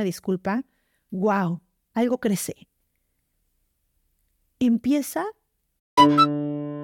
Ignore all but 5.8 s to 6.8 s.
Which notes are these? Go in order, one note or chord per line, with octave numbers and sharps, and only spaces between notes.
D3 B5
E6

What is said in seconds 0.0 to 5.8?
disculpa, wow, algo crece. Empieza